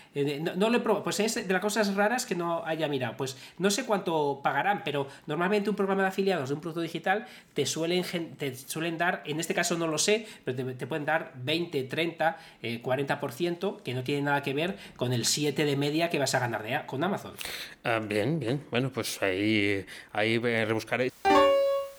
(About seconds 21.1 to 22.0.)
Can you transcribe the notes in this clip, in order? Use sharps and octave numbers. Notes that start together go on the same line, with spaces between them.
G4
D4
C#5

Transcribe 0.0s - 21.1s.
Eh, no, lo he probado. Pues es de las cosas raras que no haya mirado. Pues no sé cuánto pagarán, pero normalmente un programa de afiliados de un producto digital te suelen, te suelen dar, en este caso no lo sé, pero te, pueden dar 20, 30, 40%, que no tiene nada que ver con el 7 de media que vas a ganar de, con Amazon. Ah, bien, bien. Bueno, pues ahí, ahí rebuscaré.